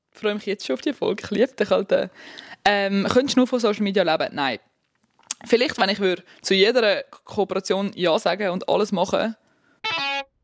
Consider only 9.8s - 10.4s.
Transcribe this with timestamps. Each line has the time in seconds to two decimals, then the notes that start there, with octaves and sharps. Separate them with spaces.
9.86 A4
9.92 E4
9.98 C#4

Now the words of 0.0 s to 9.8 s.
Ich freue mich jetzt schon auf die Folge, ich liebe dich, Alter. Ähm, könntest du nur von Social Media leben? Nein. Vielleicht, wenn ich würde zu jeder Kooperation Ja sagen und alles machen